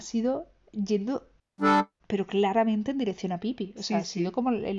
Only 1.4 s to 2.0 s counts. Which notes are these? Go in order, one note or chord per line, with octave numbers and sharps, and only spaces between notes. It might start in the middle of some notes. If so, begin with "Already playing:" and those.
G3 D4 A4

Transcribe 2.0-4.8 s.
pero claramente en dirección a Pipi. O sea, Sí, ha sido sí. como el,